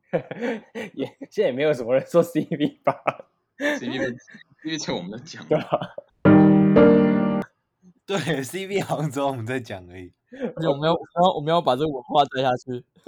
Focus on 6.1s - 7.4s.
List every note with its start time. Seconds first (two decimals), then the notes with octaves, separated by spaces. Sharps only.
6.25 D#3 G3
6.76 A#3 D4